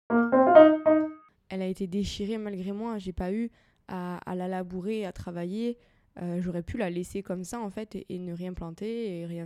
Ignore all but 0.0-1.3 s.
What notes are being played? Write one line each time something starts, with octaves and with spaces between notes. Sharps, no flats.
A#3
C4
F4
D#4
D#4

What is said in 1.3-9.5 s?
elle a été déchirée malgré moi. J'ai pas eu à, la labourer, à travailler. Euh, J'aurais pu la laisser comme ça en fait et, ne rien planter et rien